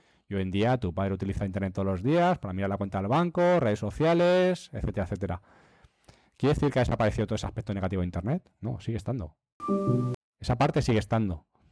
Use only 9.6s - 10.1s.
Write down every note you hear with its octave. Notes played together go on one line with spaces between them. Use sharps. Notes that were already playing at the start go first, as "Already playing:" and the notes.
Already playing: D6
G3
B2